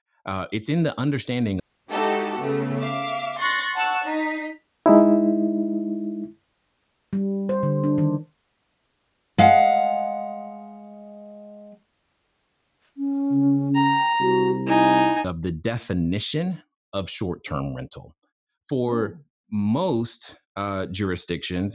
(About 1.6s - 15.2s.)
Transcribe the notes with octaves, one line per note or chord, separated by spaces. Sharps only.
G#3 D#4 E4 F#4 G4 A4
C#3 A3 B3
E5 F5 D6
C6 C#6 F#6 A6 A#6
F#5 A5 C#6 E6 F#6
D#4 B6
G#3 D#4 E4
G3
C5
D3
D4
D#3
G#3 F5 F#5
C#4
C#3
G5 A#5
C2 F#4
D#4 E4 G#5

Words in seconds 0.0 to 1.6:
Uh, it's in the understanding